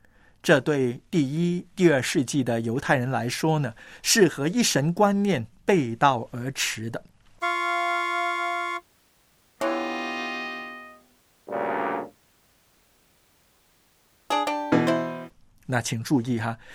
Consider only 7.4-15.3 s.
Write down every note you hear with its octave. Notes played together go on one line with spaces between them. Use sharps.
F4 F5 C#6
D3 E3 B3 F4 G4 C#5 D#5
D2 G2 A#2 C#3
D4 G#4
D4 G4
B2 E3
E4 C5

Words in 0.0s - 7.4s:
这对第一、第二世纪的犹太人来说呢，是和一神观念背道而驰的。